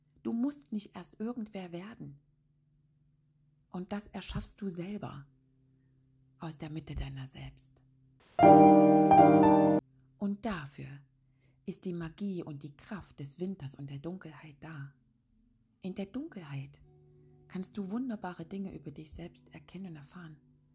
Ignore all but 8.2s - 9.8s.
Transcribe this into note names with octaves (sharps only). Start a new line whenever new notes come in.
F5
D#3 G3 D4 G5
G5
D#3 G3 D4 F5
A5